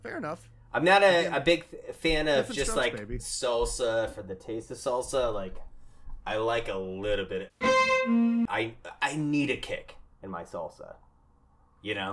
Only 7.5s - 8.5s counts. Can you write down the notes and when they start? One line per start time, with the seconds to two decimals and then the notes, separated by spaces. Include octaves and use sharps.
7.63 C5
8.05 A#3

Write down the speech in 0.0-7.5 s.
Fair enough. I'm not a, Again, a big fan of just strokes, like baby. salsa for the taste of salsa. Like, I like a little bit.